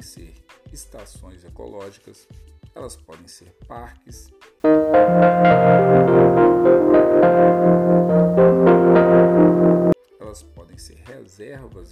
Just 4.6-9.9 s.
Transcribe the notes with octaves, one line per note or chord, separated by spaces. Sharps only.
D#4 A#4 D#5
C5 F5
F3
C5 F5
F5
C3 A#4 D#5
G4
C4
F4 A#4
D#4 F4 A#4
G4 C5
D#4
A#4 D#5
F3 C5 F5
F3
F3 A#4 D#5
G4 C5
C4
F4 A#4
F3 A#4 D#5
D#4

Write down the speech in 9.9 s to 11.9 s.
elas podem ser reservas